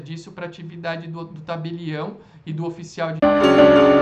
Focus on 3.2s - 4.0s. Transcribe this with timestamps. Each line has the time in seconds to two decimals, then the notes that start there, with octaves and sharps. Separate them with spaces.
3.22 C#2 D4
3.40 C#3 F#3 C#4
3.58 C#2 D4
3.75 C#3 F#3 C#4